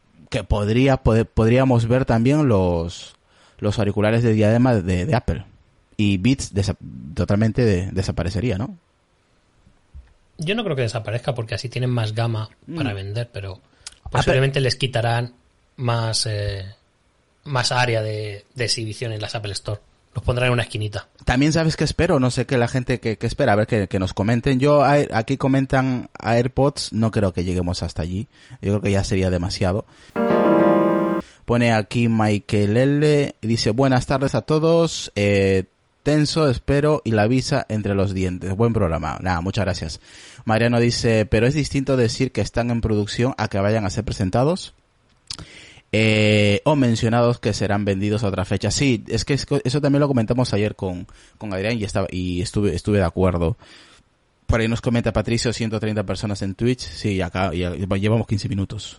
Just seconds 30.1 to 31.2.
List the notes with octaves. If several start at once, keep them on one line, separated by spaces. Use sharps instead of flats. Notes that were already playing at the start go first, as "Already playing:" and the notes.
G3 A#3
F3 G#3
E3 G3
F3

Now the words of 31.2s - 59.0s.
Pone aquí Michael L. Dice, buenas tardes a todos. Eh, tenso, espero y la visa entre los dientes. Buen programa. Nada, muchas gracias. Mariano dice, pero es distinto decir que están en producción a que vayan a ser presentados. Eh, o mencionados que serán vendidos a otra fecha. Sí, es que eso también lo comentamos ayer con, con Adrián y estaba, y estuve, estuve de acuerdo. Por ahí nos comenta Patricio, 130 personas en Twitch. Sí, acá llevamos 15 minutos.